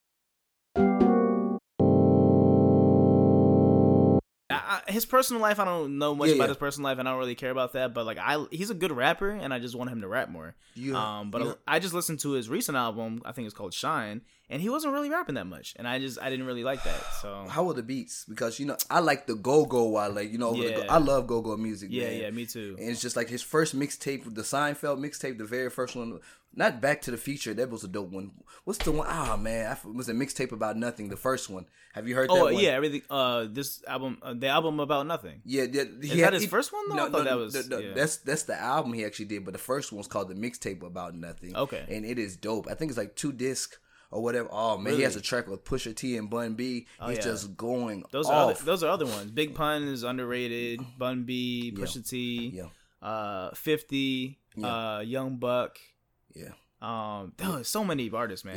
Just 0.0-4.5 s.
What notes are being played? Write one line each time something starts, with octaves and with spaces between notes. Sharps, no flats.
G3 B3 G4 F5
G3 A#3 C4 F#4
G2 C3 D#3 G3 A3 C4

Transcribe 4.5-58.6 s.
I, I, his personal life, I don't know much Yeah, about yeah. his personal life, and I don't really care about that. But like, I he's a good rapper, and I just want him to rap more. You- um, but you- I just listened to his recent album. I think it's called Shine, and he wasn't really rapping that much, and I just I didn't really like that. So How were the beats? Because you know, I like the go go Wale. You know, the go- I love go go music. yeah, man. yeah, me too. And it's just like his first mixtape, the Seinfeld mixtape, the very first one. Not Back to the Future. That was a dope one. What's the one? Ah man, I was a mixtape about nothing. The first one. Have you heard that Oh yeah, everything. Uh, this album, uh, the album about nothing. Yeah, yeah, he that his first one, though? I thought that was- no, no, yeah. that's that's the album he actually did, but the first one's called the mixtape about nothing. Okay. and it is dope. I think it's like two disc or whatever. Oh man, he has a track with Pusha T and Bun B. He's Oh, yeah. just going Those are other, those are other ones. Big Pun is underrated. Bun B, Pusha T, yeah, uh, Fifty, uh, Young Buck. yeah, Um, there's so many artists, man.